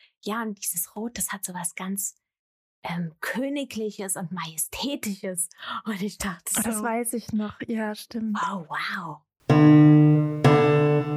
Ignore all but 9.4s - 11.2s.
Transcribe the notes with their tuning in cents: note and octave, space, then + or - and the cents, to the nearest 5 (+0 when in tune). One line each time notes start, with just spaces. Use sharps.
D3 +45
D3 +10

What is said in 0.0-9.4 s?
ja, und dieses Rot, das hat so was ganz ähm, Königliches und Majestätisches. Und ich dachte so, das weiß ich noch. Ja, stimmt. oh wow,